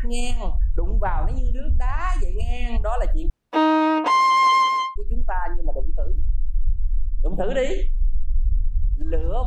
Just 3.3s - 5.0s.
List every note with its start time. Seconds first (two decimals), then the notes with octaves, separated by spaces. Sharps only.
3.54 D#4
4.07 C6